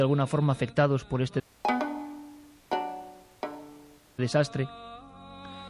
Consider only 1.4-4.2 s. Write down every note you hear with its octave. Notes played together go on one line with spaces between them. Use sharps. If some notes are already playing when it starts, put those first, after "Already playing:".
B3 G#5
D4
F#3 D4
D3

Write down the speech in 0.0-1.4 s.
alguna forma afectados por este